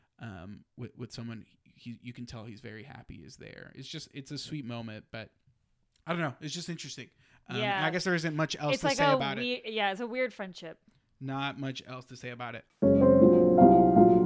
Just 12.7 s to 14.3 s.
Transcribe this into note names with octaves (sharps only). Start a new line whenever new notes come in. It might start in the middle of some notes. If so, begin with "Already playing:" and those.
F#1 F#2 C#3 G#3 C#4 C#5
C4 C5
A#1 A#2 F#3
C2 C3 F#3 F4 F5
A#1 A#2 F#3 F4 F5